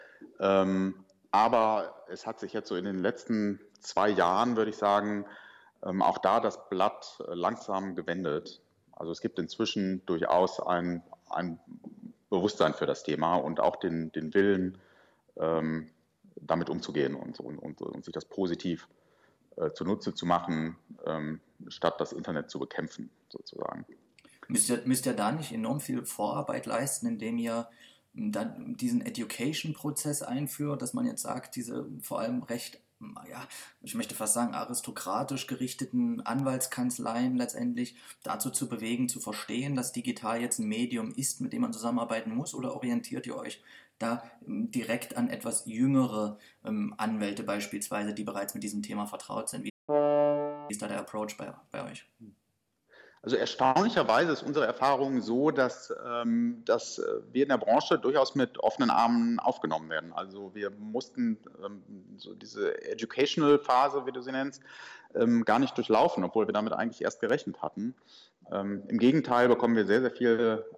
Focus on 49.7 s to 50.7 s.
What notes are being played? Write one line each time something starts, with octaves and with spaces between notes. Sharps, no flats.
D3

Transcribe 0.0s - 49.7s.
Ähm, aber es hat sich jetzt so in den letzten zwei Jahren, würde ich sagen, ähm, auch da das Blatt äh, langsam gewendet. Also es gibt inzwischen durchaus ein, ein Bewusstsein für das Thema und auch den, den Willen, ähm, damit umzugehen und, und, und, und, sich das positiv äh, zunutze zu machen, ähm, statt das Internet zu bekämpfen, sozusagen. Müsst ihr, müsst ihr da nicht enorm viel Vorarbeit leisten, indem ihr dann diesen Education-Prozess einführt, dass man jetzt sagt, diese vor allem recht, ja, ich möchte fast sagen, aristokratisch gerichteten Anwaltskanzleien letztendlich dazu zu bewegen, zu verstehen, dass digital jetzt ein Medium ist, mit dem man zusammenarbeiten muss, oder orientiert ihr euch da ähm, direkt an etwas jüngere ähm, Anwälte beispielsweise, die bereits mit diesem Thema vertraut sind? Wie